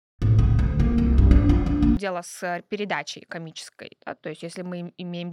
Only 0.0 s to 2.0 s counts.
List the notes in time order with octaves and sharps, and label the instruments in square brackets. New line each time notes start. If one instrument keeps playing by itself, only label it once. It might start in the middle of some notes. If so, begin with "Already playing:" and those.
[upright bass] A2
C#3
D2
A#3
C2
G2
D4
F4
D4
A#3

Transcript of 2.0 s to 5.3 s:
дело с передачей комической, да, то есть если мы имеем